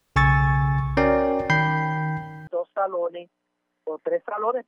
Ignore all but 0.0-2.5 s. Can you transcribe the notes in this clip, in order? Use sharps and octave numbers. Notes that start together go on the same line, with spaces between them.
B1 C#3 G#5 C#6 E6 A6
C#4 F#4 A#4 D5 G5
D#3 G5 B5 G6 C7